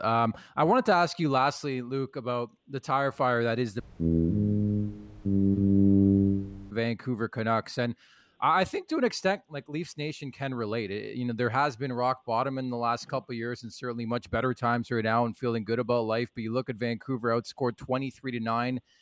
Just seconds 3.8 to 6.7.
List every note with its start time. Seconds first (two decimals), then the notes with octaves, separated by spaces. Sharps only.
4.00 E2
4.31 G#2
5.25 G2
5.57 G2